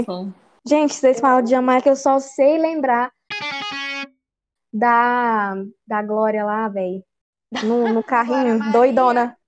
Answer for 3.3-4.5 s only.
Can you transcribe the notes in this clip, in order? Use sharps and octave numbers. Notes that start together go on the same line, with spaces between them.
G#4
D4
C#4
G#4
C#4